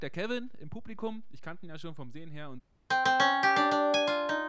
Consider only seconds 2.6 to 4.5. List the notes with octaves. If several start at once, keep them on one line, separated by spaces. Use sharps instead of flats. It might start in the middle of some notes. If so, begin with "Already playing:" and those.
C4
C4
C#4
G4
D4
D4
G#5
F4
D#4